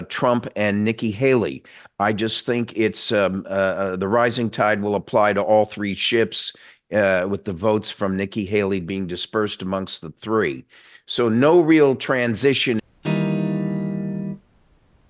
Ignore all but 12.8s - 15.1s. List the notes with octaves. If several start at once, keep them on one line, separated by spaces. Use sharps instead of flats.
D#3 E3 G3 A#3 D#4